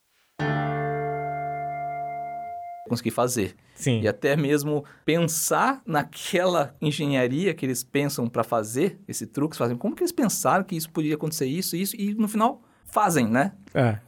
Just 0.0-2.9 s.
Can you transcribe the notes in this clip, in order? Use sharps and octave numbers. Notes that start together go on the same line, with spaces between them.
D2 A3 D4 G4 F5